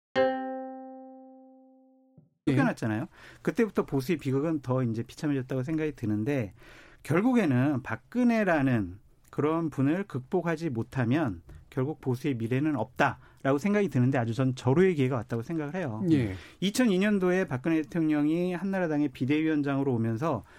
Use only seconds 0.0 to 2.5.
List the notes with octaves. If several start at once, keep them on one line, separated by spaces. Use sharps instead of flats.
C4 G4 C5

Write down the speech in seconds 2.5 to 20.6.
쫓겨났잖아요. 그때부터 보수의 비극은 더 이제 비참해졌다고 생각이 드는데 결국에는 박근혜라는 그런 분을 극복하지 못하면 결국 보수의 미래는 없다라고 생각이 드는데 아주 전 절호의 기회가 왔다고 생각을 해요. 예. 2002년도에 박근혜 대통령이 한나라당의 비대위원장으로 오면서